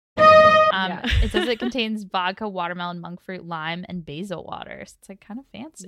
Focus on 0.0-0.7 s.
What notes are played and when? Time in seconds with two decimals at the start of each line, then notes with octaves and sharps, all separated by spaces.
0.18 D#5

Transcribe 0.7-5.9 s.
Um, yeah. it says it contains vodka, watermelon, monk fruit, lime, and basil water. So it's like kind of fancy.